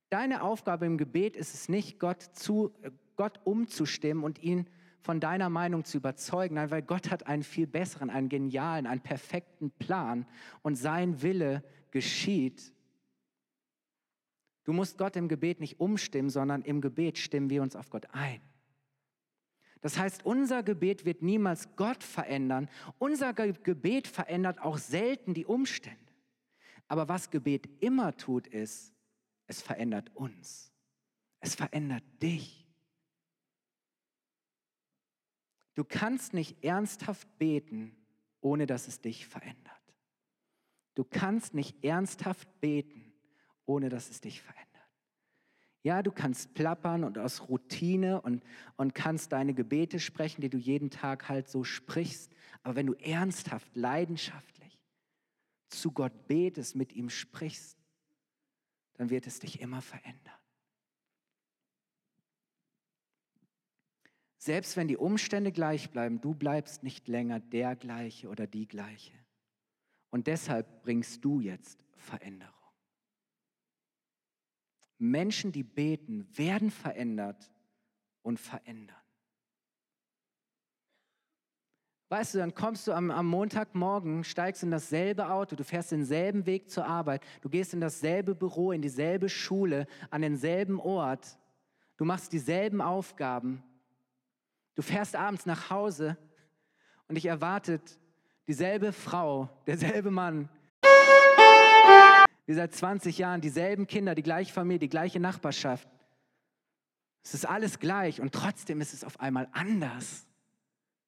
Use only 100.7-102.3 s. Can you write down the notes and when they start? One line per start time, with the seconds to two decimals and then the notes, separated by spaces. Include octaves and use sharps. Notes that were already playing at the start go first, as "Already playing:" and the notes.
100.83 C#5
101.38 A4
101.86 G4